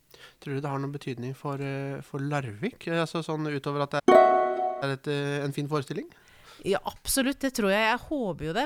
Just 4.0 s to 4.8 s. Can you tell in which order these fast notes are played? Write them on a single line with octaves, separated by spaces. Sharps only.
F#4 D#5 E5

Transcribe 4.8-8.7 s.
er et, eh, en fin forestilling? Ja, absolutt. Det tror jeg. Jeg håper jo det.